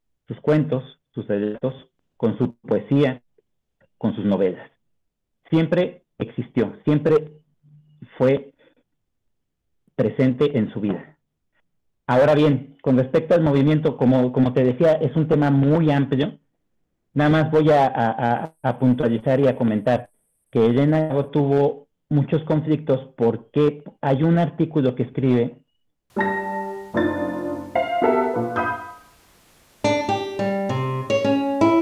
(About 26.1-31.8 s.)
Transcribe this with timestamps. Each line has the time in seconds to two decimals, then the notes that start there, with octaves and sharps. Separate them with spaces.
26.16 G3 A5 A#6
26.94 F#1 D4 D#4 F4 A6
27.75 C5 E5 F5
28.02 B3 F#4 G4 A4 A#4 E5
28.34 A#2 B4
28.56 F5 B5 D#6 G6
29.84 D4
30.09 G4
30.39 G3
30.69 C3
31.10 C#5
31.24 C#4
31.61 E4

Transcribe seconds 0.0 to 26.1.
sus cuentos, sus relatos, con su poesía, con sus novelas. Siempre existió, siempre fue presente en su vida. Ahora bien, con respecto al movimiento, como, como te decía, es un tema muy amplio. Nada más voy a, puntualizar y a comentar que Elena tuvo muchos conflictos porque hay un artículo que escribe,